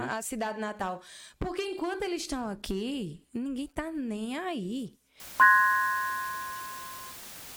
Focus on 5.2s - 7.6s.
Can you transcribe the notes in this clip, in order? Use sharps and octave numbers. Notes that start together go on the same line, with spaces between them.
C6 F#6 G#6 A#6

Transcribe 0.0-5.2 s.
a cidade natal. Porque enquanto eles estão aqui, ninguém tá nem aí.